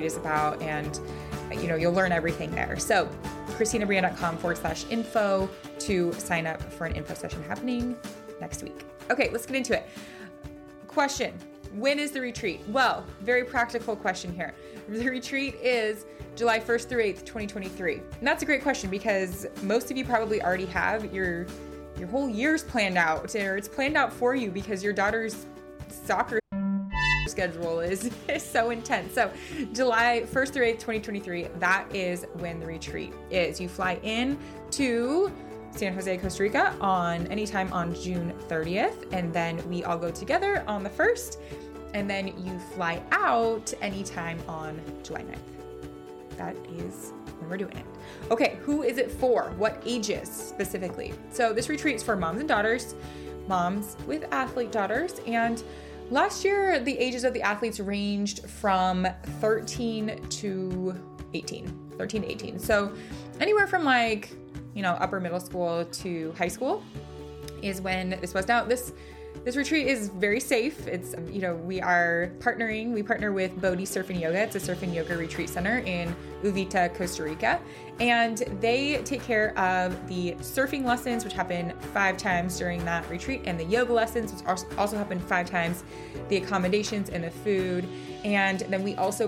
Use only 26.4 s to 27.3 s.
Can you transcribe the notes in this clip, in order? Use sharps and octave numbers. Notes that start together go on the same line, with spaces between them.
G3
G1 A5 B5